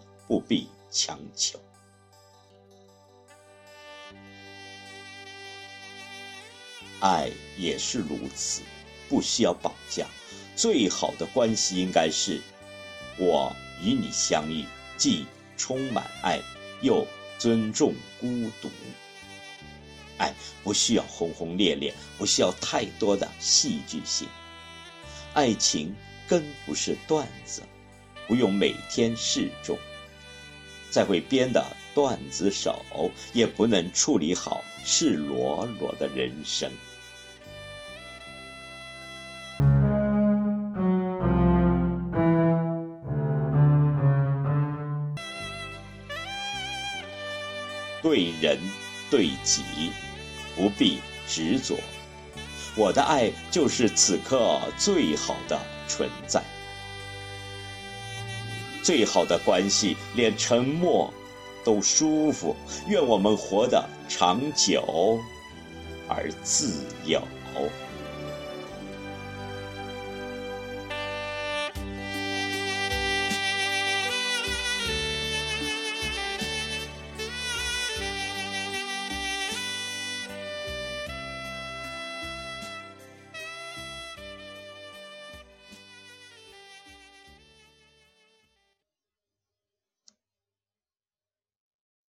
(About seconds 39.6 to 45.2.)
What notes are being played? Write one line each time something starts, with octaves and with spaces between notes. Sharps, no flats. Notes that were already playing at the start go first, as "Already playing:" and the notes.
Already playing: C#2 C#3
G#3
F#3
C2 C3 F3
E3
D2 C3
D3
C#3
D3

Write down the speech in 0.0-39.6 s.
不必强求。爱也是如此，不需要绑架。最好的关系应该是：我与你相遇，既充满爱，又尊重孤独。爱不需要轰轰烈烈，不需要太多的戏剧性。爱情更不是段子。不用每天示众，再会编的段子手也不能处理好赤裸裸的人生。